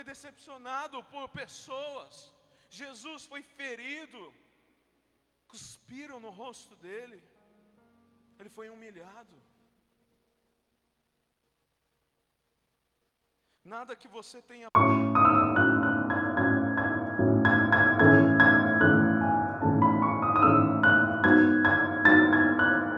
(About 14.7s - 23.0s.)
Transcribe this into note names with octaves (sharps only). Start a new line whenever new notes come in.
A2 F#3 C#4 C#6
D#6
E6
D#6
A2 F#3 C#4 F#6
F#6
G#6
A2 F#3 C#4 G#6
G#6
A2 F#3 C#4
G#6
G#6
A2 E3 A3 C#4 G#6
G#6
A2 E3 A3 C#4 F#6
G#5
A2 E3 A3 C#4 A5
B5
C#6
D#6
D#6
A2 E3 A3 C#4 E6
F#6
G#2 F#3 B3 G#6
G#6
G#2 F#3 B3 A6
G#6
F#6